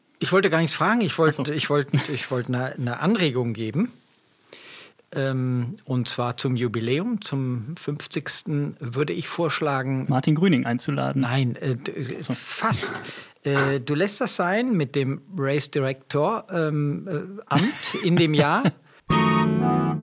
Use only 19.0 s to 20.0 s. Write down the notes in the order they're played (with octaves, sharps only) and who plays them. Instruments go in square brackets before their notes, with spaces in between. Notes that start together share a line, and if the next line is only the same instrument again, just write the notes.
[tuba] F#2 [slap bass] D#3 F3 [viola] A3 [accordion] A#5 C#6 D#6
[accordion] E3 B3